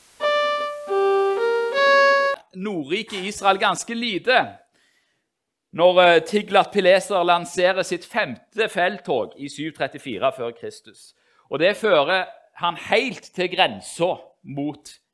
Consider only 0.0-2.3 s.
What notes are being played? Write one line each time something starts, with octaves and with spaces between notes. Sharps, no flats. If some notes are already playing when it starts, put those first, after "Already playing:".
D5
G4
A#4
C#5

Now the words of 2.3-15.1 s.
Nordriket Israel ganske lite når eh, Tiglat Pileser lanserer sitt femte felttog i 734 før Kristus. Og Det fører han helt til grensa mot